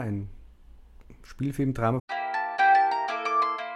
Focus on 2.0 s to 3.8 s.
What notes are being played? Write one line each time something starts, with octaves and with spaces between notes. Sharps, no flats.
A#3 E4 G4
A5
A#3 E4 G4 G5
A5
A#5
A#3 E4 A4 D6
D6
C6
A#3 E4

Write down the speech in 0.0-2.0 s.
ein Spielfilmdrama